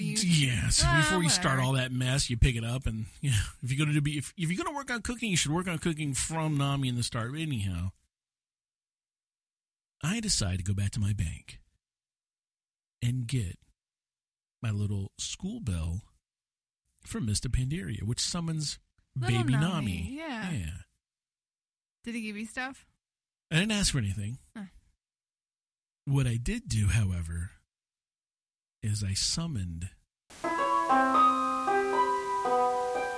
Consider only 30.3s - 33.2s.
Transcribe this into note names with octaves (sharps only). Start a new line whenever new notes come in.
E4
C#5
C4
D#6
G4
B5
B3
G5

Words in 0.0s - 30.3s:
you. Yes, Ah, before you start all that mess, you pick it up, and you know, if you're going to do be if, if you're going to work on cooking, you should work on cooking from Nami in the start. Anyhow, I decide to go back to my bank and get my little school bell from Mr. Pandaria, which summons Little baby Nami, Nami. yeah. yeah. Did he give you stuff? I didn't ask for anything. Huh. What I did do, however, is I summoned